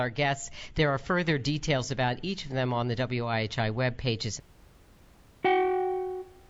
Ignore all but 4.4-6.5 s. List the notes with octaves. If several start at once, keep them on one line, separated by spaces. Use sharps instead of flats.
F#4 F#5 G5